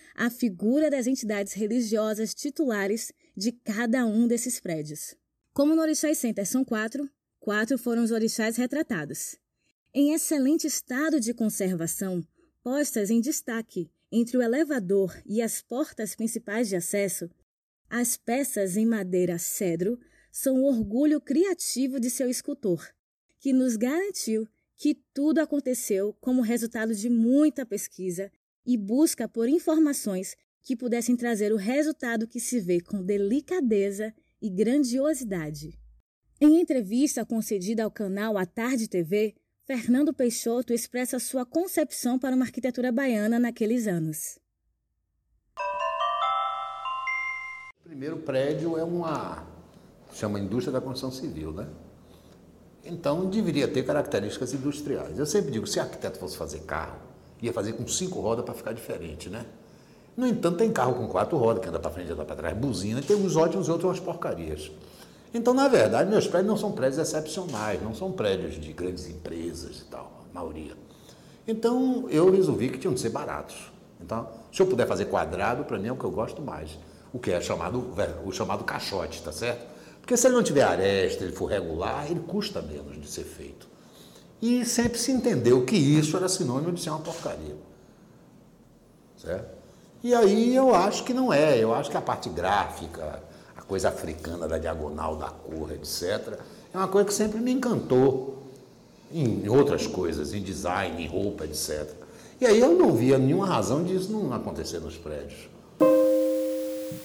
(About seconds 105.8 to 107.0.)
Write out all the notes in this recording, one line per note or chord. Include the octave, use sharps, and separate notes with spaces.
D#4 C5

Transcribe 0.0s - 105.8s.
a figura das entidades religiosas titulares de cada um desses prédios. Como no Orixás Center são quatro, quatro foram os orixás retratados. Em excelente estado de conservação, postas em destaque entre o elevador e as portas principais de acesso, as peças em madeira cedro são o orgulho criativo de seu escultor, que nos garantiu que tudo aconteceu como resultado de muita pesquisa e busca por informações que pudessem trazer o resultado que se vê com delicadeza e grandiosidade. Em entrevista concedida ao canal A Tarde TV, Fernando Peixoto expressa sua concepção para uma arquitetura baiana naqueles anos. O primeiro prédio é uma chama indústria da construção civil, né? Então deveria ter características industriais. Eu sempre digo, se arquiteto fosse fazer carro, ia fazer com cinco rodas para ficar diferente, né? No entanto, tem carro com quatro rodas, que anda para frente anda para trás, buzina, tem uns ótimos e outros umas porcarias. Então, na verdade, meus prédios não são prédios excepcionais, não são prédios de grandes empresas e tal, a maioria. Então, eu resolvi que tinham de ser baratos. Então, se eu puder fazer quadrado, para mim é o que eu gosto mais. O que é chamado, o chamado caixote, tá certo? Porque se ele não tiver aresta, ele for regular, ele custa menos de ser feito. E sempre se entendeu que isso era sinônimo de ser uma porcaria. Certo? E aí eu acho que não é. Eu acho que a parte gráfica, coisa africana da diagonal, da cor, etc. É uma coisa que sempre me encantou em outras coisas, em design, em roupa, etc. E aí eu não via nenhuma razão disso não acontecer nos prédios.